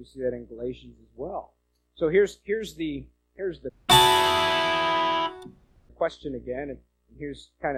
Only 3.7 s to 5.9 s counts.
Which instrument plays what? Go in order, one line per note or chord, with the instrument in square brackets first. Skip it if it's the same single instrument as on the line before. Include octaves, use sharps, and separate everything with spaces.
[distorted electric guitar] E4 G#4 [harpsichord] F#4 A5 B5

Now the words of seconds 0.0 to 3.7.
see that in Galatians as well. So here's, here's the, here's the